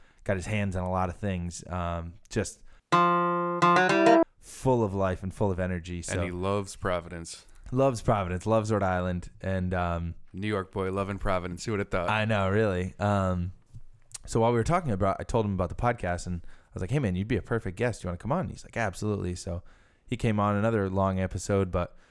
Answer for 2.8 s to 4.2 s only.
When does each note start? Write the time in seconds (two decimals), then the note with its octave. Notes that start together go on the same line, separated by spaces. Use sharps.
2.92 F3
3.62 F3
3.76 F#3
3.89 G3 E4
4.06 A#3